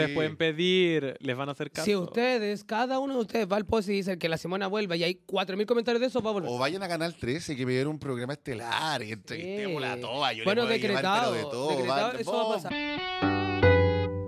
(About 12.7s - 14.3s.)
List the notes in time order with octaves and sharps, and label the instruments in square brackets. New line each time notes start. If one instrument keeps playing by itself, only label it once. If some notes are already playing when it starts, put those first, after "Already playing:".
[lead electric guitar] D4
F#4
[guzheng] G2
[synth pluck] F#2 F3 [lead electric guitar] G#4 [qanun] B4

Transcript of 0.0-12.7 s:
ustedes pueden pedir, les van a hacer caso. Si ustedes, cada uno de ustedes va al post y dice que la semana vuelva y hay 4.000 comentarios de eso, va a volver. O vayan a Canal 13 que ver un programa estelar y entrevistemos a todas. Yo Bueno, a llevar, decretado, pero de todo. decretado, Va- eso va a vos pasar.